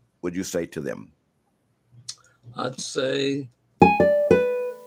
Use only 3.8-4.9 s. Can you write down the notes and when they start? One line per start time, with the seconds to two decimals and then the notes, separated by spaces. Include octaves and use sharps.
3.82 G#5
4.00 D5
4.31 B4